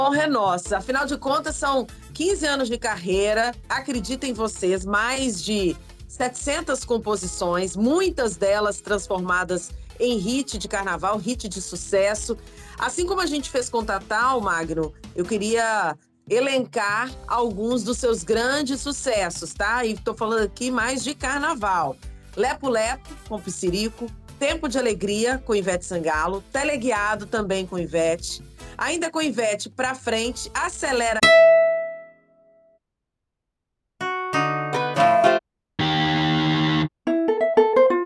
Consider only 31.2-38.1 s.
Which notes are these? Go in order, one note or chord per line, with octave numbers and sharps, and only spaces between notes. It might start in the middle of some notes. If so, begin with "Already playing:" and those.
E5
F#4
D3 D#4
B3 A#4 B4
A2 F3 A3 E4 C#5 F5
A3 F4 G4 C5
D#3 G4
E4
A4
E5
A4
C5
F4